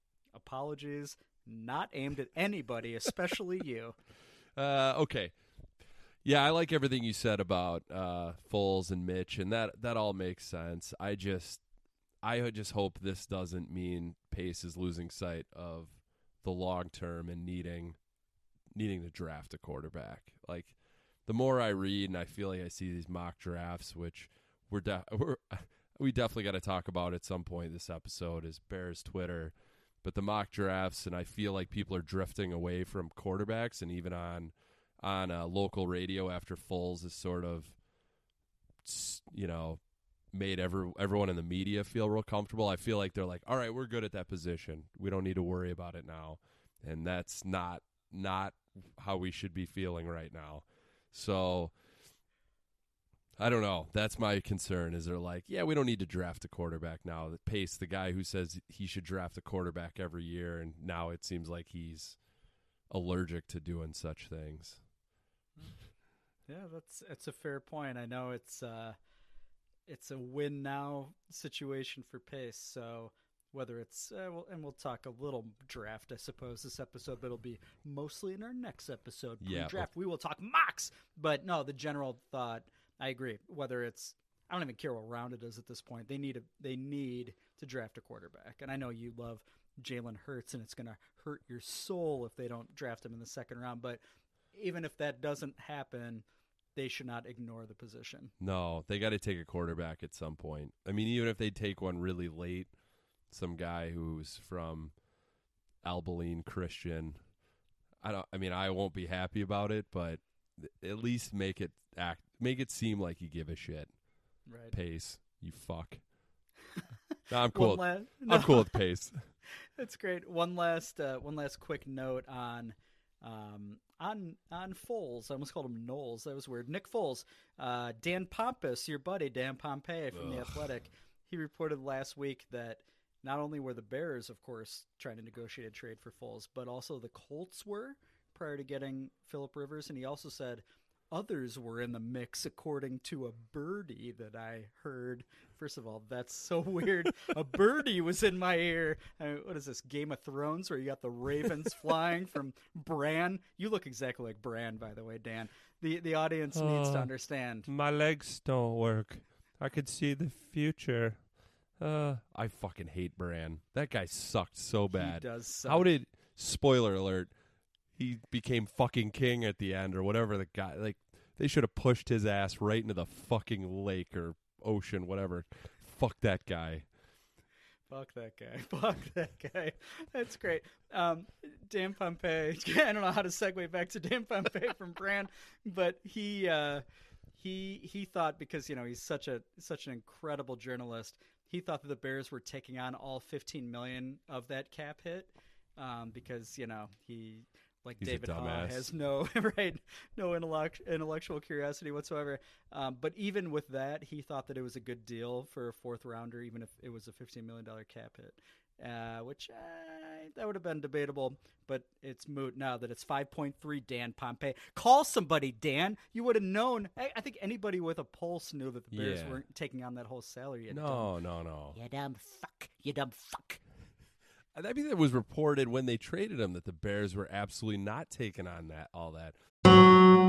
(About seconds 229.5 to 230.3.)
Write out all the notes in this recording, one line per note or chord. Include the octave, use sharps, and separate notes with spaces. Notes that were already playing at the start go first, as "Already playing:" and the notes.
F#3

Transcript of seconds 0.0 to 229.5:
Apologies, not aimed at anybody, especially you. Uh, okay. Yeah, I like everything you said about uh, Foles and Mitch, and that that all makes sense. I just, I just hope this doesn't mean Pace is losing sight of the long term and needing needing to draft a quarterback. Like the more I read and I feel like I see these mock drafts, which we're, de- we're we definitely got to talk about at some point this episode is Bears Twitter, but the mock drafts and I feel like people are drifting away from quarterbacks and even on on a local radio after Foles is sort of, you know, made every, everyone in the media feel real comfortable. I feel like they're like, all right, we're good at that position. We don't need to worry about it now. And that's not not how we should be feeling right now. So I don't know. That's my concern. Is they're like, yeah, we don't need to draft a quarterback now. Pace, the guy who says he should draft a quarterback every year, and now it seems like he's allergic to doing such things. Yeah, that's it's a fair point. I know it's uh it's a win now situation for Pace. So whether it's uh, well, and we'll talk a little draft, I suppose, this episode, but it'll be mostly in our next episode. Yeah, draft, we will talk mocks. But no, the general thought, I agree. Whether it's I don't even care what round it is at this point. They need a they need to draft a quarterback, and I know you love Jalen Hurts, and it's going to hurt your soul if they don't draft him in the second round. But even if that doesn't happen, they should not ignore the position. No, they got to take a quarterback at some point. I mean, even if they take one really late, some guy who's from Abilene Christian, I don't. I mean, I won't be happy about it, but at least make it act, make it seem like you give a shit. Right. Pace, you fuck. No, I'm cool. La- I'm cool with pace. That's great. One last uh, one last quick note on um, on on Foles. I almost called him Knowles. That was weird. Nick Foles, uh, Dan Pompous, your buddy Dan Pompei from the Athletic. He reported last week that not only were the Bears, of course, trying to negotiate a trade for Foles, but also the Colts were prior to getting Philip Rivers, and he also said others were in the mix according to a birdie that I heard. First of all, that's so weird. a birdie was in my ear. I mean, what is this, Game of Thrones, where you got the ravens flying from Bran? You look exactly like Bran, by the way, Dan. The the audience needs to Oh. understand. My legs don't work. I could see the future. Uh, I fucking hate Bran. That guy sucked so bad. He does suck. How did spoiler alert? He became fucking king at the end, or whatever. The guy like they should have pushed his ass right into the fucking lake or ocean, whatever. Fuck that guy. Fuck that guy. Fuck that guy. That's great. Um, Dan Pompei. I don't know how to segue back to Dan Pompei from Brand, but he uh, he he thought because you know he's such a such an incredible journalist. He thought that the Bears were taking on all 15 million of that cap hit um, because you know he like He's David dumbass. has no right no intellectual curiosity whatsoever. Um, but even with that, he thought that it was a good deal for a fourth rounder, even if it was a fifteen million dollar cap hit, uh, which uh, that would have been debatable. But it's moot now that it's five point three. Dan Pompei, call somebody, Dan. You would have known. I, I think anybody with a pulse knew that the Bears Yeah. weren't taking on that whole salary. You dumb- No, no, no. you dumb fuck. You dumb fuck. I mean, it was reported when they traded him that the Bears were absolutely not taking on that all that.